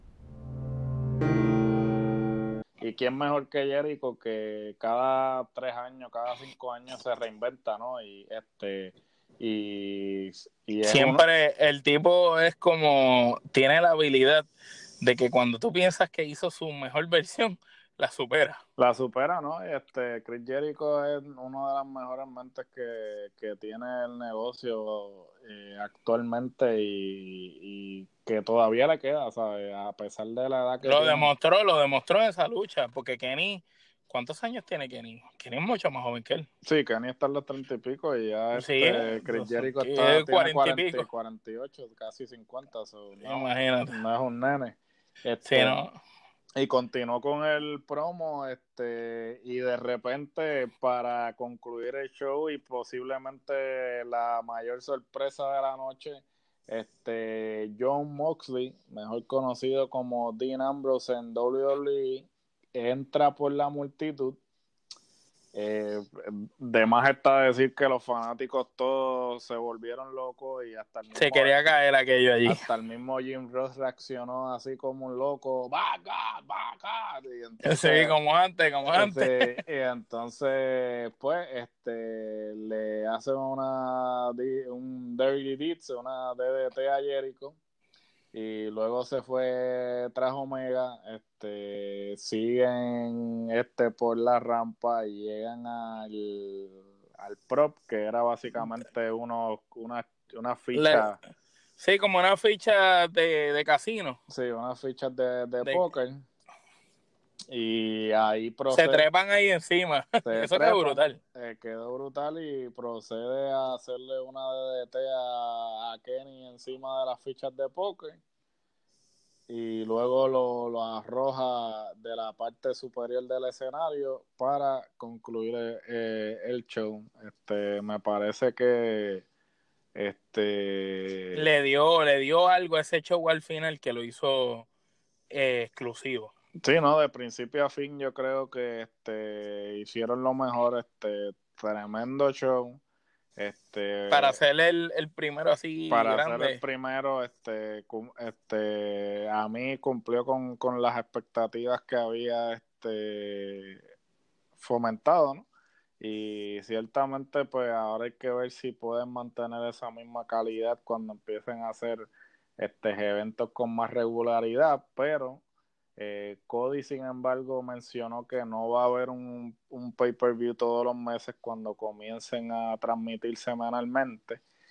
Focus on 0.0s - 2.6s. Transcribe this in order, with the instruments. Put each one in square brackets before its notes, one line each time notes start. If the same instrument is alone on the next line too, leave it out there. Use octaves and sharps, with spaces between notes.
[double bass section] D2 C3
[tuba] A2 [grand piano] D#3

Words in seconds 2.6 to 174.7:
Y quién mejor que Jericho que cada tres años, cada cinco años se reinventa, ¿no? Y este y, siempre el tipo es como tiene la habilidad de que cuando tú piensas que hizo su mejor versión, la supera. La supera, ¿no? Este, Chris Jericho es una de las mejores mentes que, que tiene el negocio eh, actualmente y, que todavía le queda, ¿sabes? A pesar de la edad que Lo demostró, lo demostró en esa lucha, porque Kenny, ¿cuántos años tiene Kenny? Kenny es mucho más joven que él. Sí, Kenny está en los treinta y pico y ya este, Chris Jericho está en cuarenta y pico. 48, casi 50, no, Imagínate. no es un nene. Este, sí, no y continuó con el promo este y de repente para concluir el show y posiblemente la mayor sorpresa de la noche este John Moxley mejor conocido como Dean Ambrose en WWE entra por la multitud eh, de más está decir que los fanáticos todos se volvieron locos y hasta el mismo, se quería caer aquello allí. Hasta el mismo Jim Ross reaccionó así como un loco, vaca, vaca. Sí, como antes, como antes. Y entonces, pues, este, le hace una un Dirty Deeds, una DDT a Jericho y luego se fue tras Omega, este, siguen este por la rampa y llegan al, al prop, que era básicamente uno, una, una ficha. sí, como una ficha de, de casino. Sí, una ficha de, de, póker. Y ahí procede. Se trepan ahí encima. Eso quedó brutal. Eh, quedó brutal y procede a hacerle una DDT a, a Kenny encima de las fichas de póker. Y luego lo, lo, arroja de la parte superior del escenario para concluir eh, el show. Este, me parece que este le dio le dio algo a ese show al final que lo hizo eh, exclusivo Sí, no, de principio a fin yo creo que este hicieron lo mejor, este tremendo show. Este para ser el, el primero así para ser el primero, este este a mí cumplió con, con las expectativas que había este fomentado, ¿no? Y ciertamente pues ahora hay que ver si pueden mantener esa misma calidad cuando empiecen a hacer este eventos con más regularidad, pero eh, Cody, sin embargo, mencionó que no va a haber un, un pay-per-view todos los meses cuando comiencen a transmitir semanalmente,